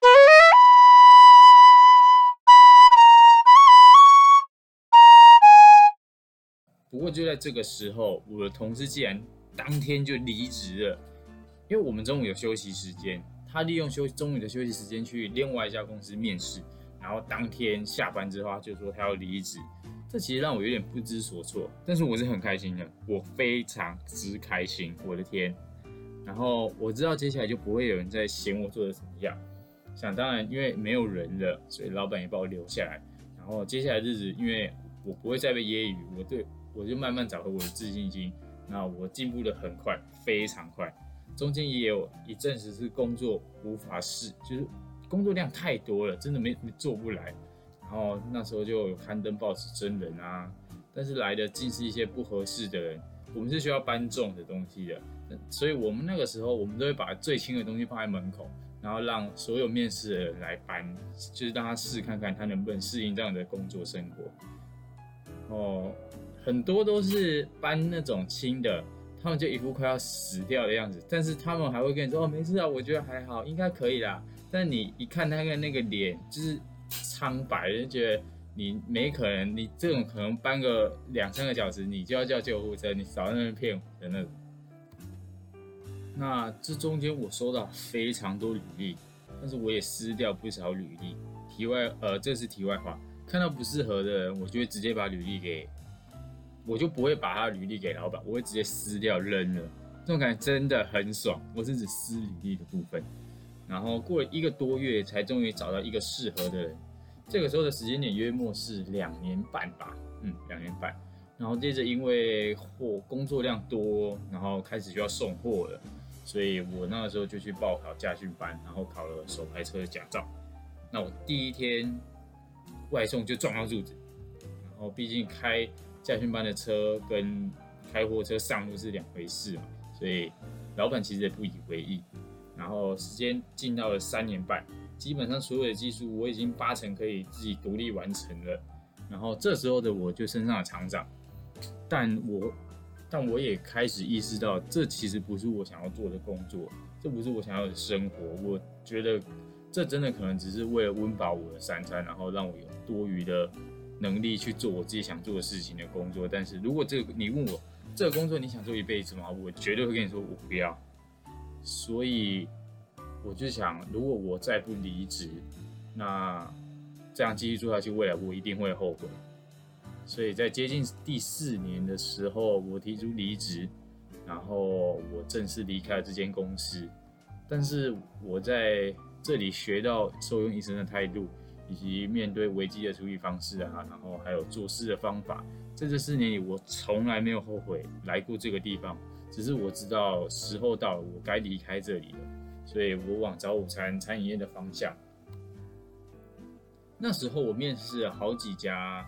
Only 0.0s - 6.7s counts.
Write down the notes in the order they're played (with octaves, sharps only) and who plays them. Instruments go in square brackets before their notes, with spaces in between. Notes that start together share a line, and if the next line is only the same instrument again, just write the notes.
[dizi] B4
C#5
D#5
E5
B5
B5
B5
A#5
B5
C#6
B5
C#6
A#5
G#5